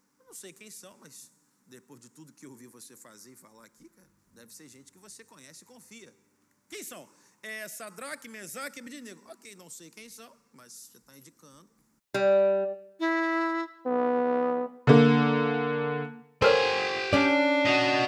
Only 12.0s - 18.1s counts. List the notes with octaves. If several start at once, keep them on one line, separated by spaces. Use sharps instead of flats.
G3
E4
B3
D3 A#3
G4 A4 A#4 C5 C#5 G#5
C#4 D4 D5
F#4 D#5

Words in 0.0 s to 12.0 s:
não sei quem são, mas depois de tudo que eu ouvi você fazer e falar aqui, cara, deve ser gente que você conhece e confia. Quem são? É Sadraque, Mesaque e Abednego. Ok, não sei quem são, mas você está indicando.